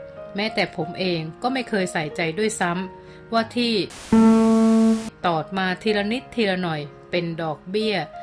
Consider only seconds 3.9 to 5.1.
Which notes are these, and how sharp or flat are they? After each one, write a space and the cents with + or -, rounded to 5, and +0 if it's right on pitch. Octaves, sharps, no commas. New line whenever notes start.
A3 +30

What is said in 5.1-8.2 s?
ตอดมาทีละนิดทีละหน่อย เป็นดอกเบี้ย